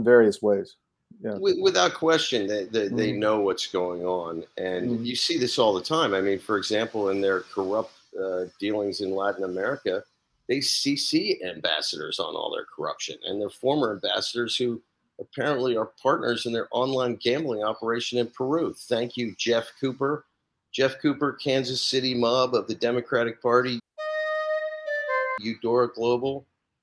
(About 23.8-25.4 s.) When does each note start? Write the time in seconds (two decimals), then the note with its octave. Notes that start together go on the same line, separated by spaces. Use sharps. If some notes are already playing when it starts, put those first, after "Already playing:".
23.97 D#5
24.85 D5
25.07 C5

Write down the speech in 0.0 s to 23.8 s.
various ways. Yeah. Without question, they, they, mm-hmm. they know what's going on. And mm-hmm. you see this all the time. I mean, for example, in their corrupt uh, dealings in Latin America, they CC ambassadors on all their corruption and their former ambassadors who apparently are partners in their online gambling operation in Peru. Thank you, Jeff Cooper. Jeff Cooper, Kansas City mob of the Democratic Party,